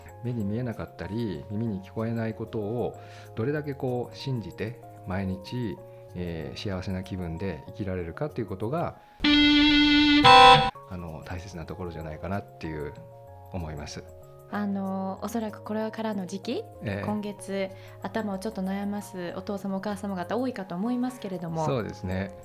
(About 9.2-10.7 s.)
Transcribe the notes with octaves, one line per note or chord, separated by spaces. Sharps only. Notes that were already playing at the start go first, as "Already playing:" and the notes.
D4
D2 C4 B4 A5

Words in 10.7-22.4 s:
あの大切なところじゃないかなっていう思います。あのおそらくこれからの時期、えー、今月頭をちょっと悩ますお父様お母様方多いかと思いますけれどもそうですね。